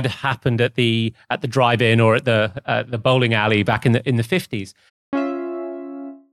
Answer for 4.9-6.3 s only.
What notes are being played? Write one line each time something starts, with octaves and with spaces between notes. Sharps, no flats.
C#4 F4 E5